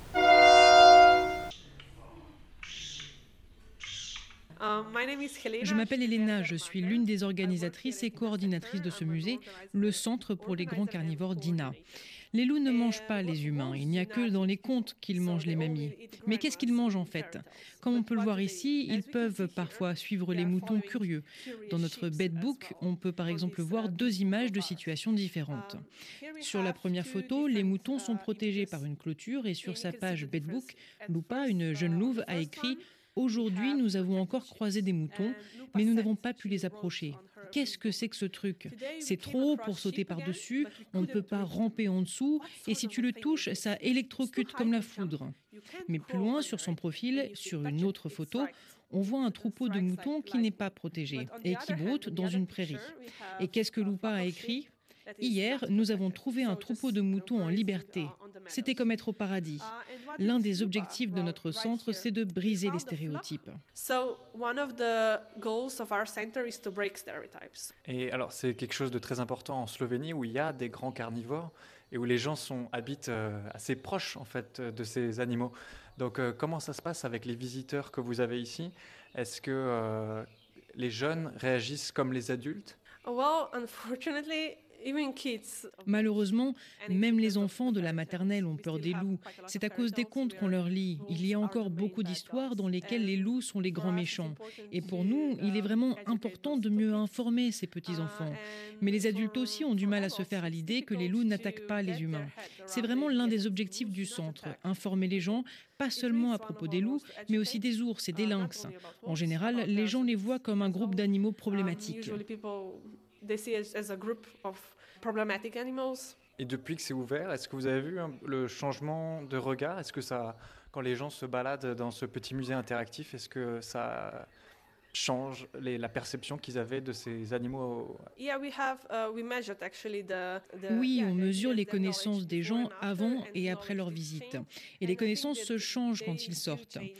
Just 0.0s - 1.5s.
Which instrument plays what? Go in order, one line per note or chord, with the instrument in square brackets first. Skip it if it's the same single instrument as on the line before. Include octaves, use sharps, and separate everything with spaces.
[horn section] D#4 F#4 B4 F5